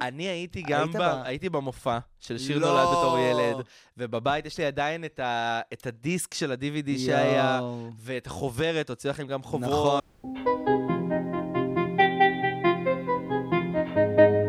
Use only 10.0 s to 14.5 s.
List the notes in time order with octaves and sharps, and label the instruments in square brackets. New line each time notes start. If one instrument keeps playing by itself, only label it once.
[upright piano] C4
[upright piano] D#4 [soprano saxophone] B4
[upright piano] C3 [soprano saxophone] G#4
[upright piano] F3 [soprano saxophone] F4
[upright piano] C4 [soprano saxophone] D#4
[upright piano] D#4 [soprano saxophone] F4
[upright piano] C3 [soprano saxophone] F4
[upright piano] F3 [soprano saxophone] F4
[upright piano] C4 [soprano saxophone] G4
[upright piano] D#4 [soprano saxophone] G4
[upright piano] C3 [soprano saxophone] G4
[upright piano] F3 [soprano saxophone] F4
[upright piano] C4 [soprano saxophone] C5
[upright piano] D#4 [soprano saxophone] B4
[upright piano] C3 [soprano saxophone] G#4
[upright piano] F3 [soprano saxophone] F4
[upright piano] C4 [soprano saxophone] D#4
[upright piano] G#2 [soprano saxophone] D#4
[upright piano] G#2 [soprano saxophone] D#4